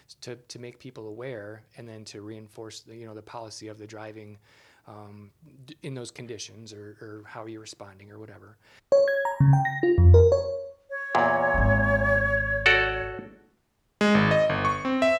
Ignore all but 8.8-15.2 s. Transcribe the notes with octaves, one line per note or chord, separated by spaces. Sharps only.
C#5
G#6
A#5
C#3
G5
A#6
F4
F2
A#4
C#5
C#5
E2 A#2
G#1 D4
F#4 A4 D5
G#3
G#1
D#5
G1
C#6
C4
E5